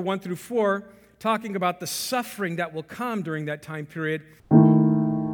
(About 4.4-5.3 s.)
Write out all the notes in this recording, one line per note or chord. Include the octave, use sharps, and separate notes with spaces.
D#3 A3 E4